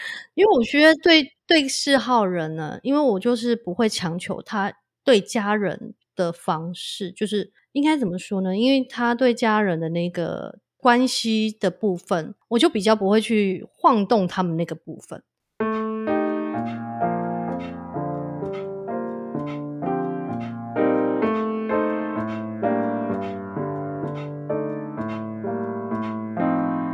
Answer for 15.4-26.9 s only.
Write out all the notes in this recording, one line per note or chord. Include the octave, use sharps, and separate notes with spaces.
A3
D#4 G4
A#2
F3 A#3
F2
D3 F3
G3
A#3 F4 C5
D3
F3 C4 G4
A#2
G3 C4 D#4 A#4
A3
D#4 A4 C5
A2
G3 A#3 D4 G4
G2
D3 G3
D3
A3 D#4 A4 D5
A2
G3 A#3
A2
F3 C4 D#4